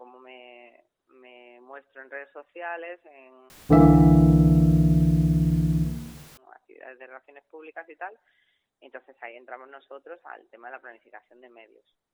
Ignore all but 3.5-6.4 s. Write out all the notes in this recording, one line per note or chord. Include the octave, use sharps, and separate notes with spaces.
C2 D3 E3 A#3 E5